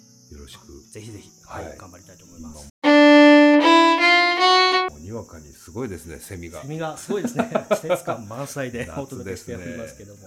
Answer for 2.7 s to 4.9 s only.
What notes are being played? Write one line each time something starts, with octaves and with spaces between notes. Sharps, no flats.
D4
E4
F4
F#4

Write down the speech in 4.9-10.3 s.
もうにわかにすごいですねセミがセミがすごいですね。季節感満載でお夏届けしておりますけども。